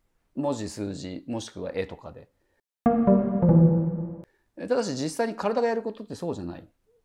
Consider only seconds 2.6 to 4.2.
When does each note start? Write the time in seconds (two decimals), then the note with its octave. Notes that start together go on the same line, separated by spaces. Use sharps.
2.86 A#3
3.07 G3
3.42 F3
3.49 E3